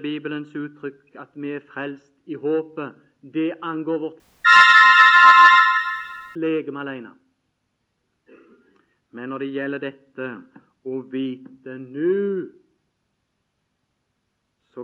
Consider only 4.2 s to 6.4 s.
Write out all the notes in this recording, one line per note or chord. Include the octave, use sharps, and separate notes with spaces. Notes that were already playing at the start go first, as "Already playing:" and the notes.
C6 E6 F6 A6 A#6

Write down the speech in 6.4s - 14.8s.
legeme alene. Men når det gjelder dette å vite nå, så